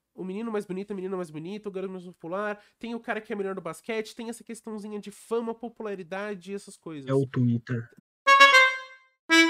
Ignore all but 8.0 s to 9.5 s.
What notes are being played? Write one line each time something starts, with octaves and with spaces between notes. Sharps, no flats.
C#5
C#5
C5
E4